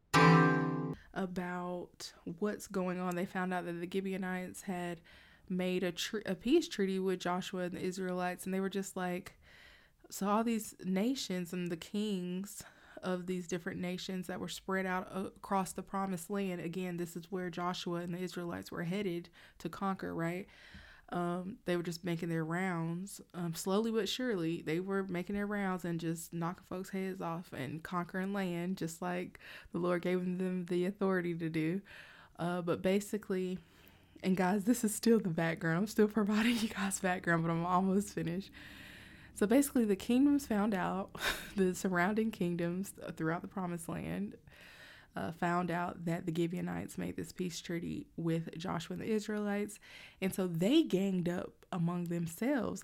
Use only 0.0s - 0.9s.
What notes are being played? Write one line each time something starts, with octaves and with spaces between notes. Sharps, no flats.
D3 E3 C4 G4